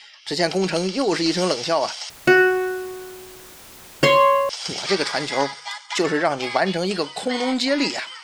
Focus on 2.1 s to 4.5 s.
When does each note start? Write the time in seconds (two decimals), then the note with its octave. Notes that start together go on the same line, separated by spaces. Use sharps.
2.27 F#4
4.03 C#5 C6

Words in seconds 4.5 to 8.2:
我这个传球就是让你完成一个空中接力啊，